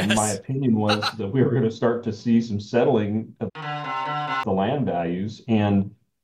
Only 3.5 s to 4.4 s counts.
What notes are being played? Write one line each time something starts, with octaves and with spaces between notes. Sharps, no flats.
D#3
D3
C3
D3
C3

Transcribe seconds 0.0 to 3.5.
And my opinion was that we were going to start to see some settling of